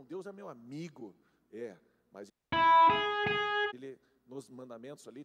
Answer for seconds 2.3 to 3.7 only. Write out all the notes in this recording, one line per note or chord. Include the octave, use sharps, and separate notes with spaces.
E4
G#4
G#4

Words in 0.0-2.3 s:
Deus é meu amigo. É, mas